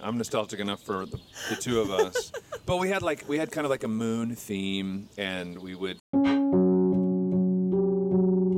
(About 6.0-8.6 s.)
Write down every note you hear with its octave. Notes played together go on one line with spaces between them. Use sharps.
C#4
F#3
F#3
F#3
G4
F#3